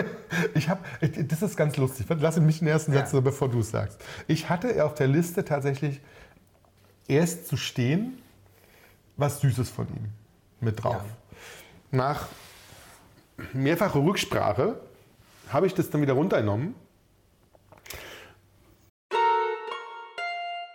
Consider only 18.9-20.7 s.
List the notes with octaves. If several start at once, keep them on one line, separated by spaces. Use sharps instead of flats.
F#4 A4 A#4 A#5
A#4 C#6
F5